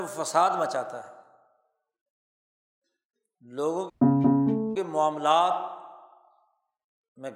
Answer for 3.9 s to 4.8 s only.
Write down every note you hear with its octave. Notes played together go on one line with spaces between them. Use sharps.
C#3
C#3
A3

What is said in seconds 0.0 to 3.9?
وہ فساد مچاتا ہے۔ لوگوں